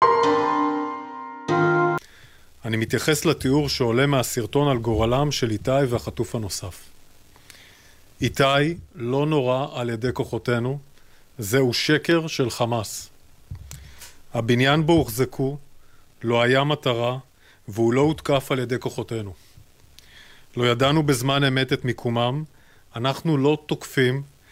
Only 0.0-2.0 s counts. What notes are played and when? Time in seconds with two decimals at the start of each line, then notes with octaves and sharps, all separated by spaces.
0.02 A#4 A#5 C6
0.23 C4 D4 B4
1.48 D#3 C4 D#4 F4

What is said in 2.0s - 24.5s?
אני מתייחס לתיאור שעולה מהסרטון על גורלם של איתי והחטוף הנוסף. איתי לא נורא על ידי כוחותינו, זהו שקר של חמאס. הבניין בו הוחזקו, לא היה מטרה, והוא לא הותקף על ידי כוחותינו. לא ידענו בזמן אמת את מיקומם, אנחנו לא תוקפים